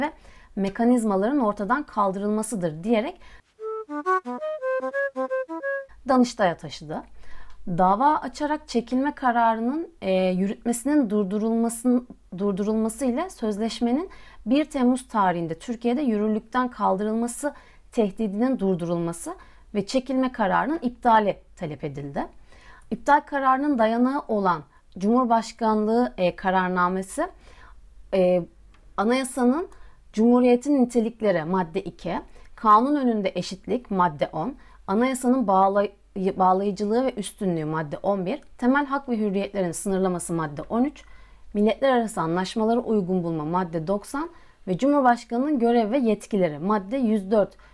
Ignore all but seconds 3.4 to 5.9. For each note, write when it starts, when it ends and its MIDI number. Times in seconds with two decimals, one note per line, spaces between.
3.60 3.81 69
3.88 4.00 62
4.05 4.17 66
4.25 4.37 59
4.40 4.59 75
4.61 4.81 72
4.81 4.89 60
4.93 5.07 73
5.15 5.25 60
5.30 5.41 72
5.48 5.61 64
5.62 5.77 73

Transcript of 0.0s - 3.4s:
ve mekanizmaların ortadan kaldırılmasıdır diyerek